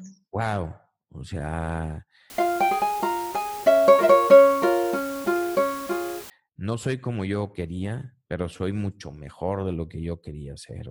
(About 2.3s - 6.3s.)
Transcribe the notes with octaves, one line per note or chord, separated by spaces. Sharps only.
F4 F5
G5
G#4
G#5
F4 A#5
G#4 G#5
C#4 E5
C#5
F4 A#4 E5
C#5
C#4 C#5
F4 A#4
C#4
F4 G#4
C#4 C#5
F4 G#4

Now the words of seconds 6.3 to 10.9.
no soy como yo quería, pero soy mucho mejor de lo que yo quería ser